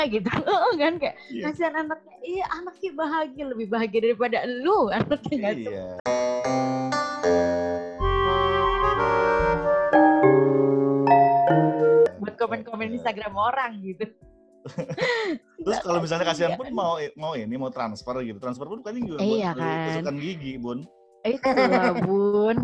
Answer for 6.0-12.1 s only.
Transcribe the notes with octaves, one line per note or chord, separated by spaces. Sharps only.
B2
C3
D4
F2
F1 G4 C6 C#6
F#3
A1 G#4 C#5
F#3 D4 A#4
G6
E3
D5
D#4 D5 G5
C#3 G4
F5 A#5
D#3 E4 C#5
A#4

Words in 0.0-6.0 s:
gitu Heeh, kan kayak Iya. kasihan anaknya iya anaknya bahagia lebih bahagia daripada lu anaknya nggak Iya.